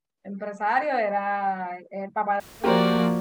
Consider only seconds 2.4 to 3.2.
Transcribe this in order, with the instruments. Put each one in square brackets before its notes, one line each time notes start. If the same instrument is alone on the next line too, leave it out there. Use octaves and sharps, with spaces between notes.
[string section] F3 A#3 [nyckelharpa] F#4 D5 [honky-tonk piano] G4 A#4 C5